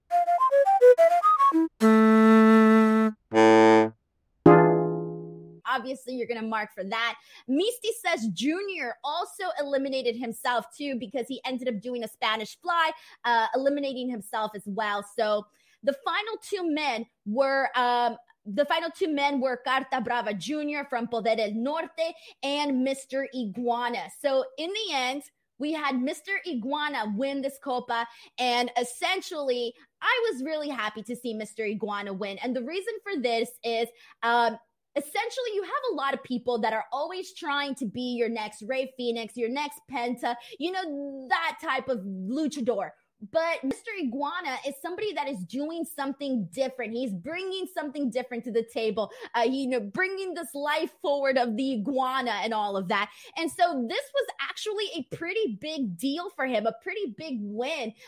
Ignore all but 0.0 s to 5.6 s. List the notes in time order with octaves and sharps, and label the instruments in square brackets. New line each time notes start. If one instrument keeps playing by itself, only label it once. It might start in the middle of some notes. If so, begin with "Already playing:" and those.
[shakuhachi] F5
F5
C6
C#5
G5
B4
E5
F5
D#6
C#6
E4
[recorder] A3
[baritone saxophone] A2
[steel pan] E3 D4 F4 G#4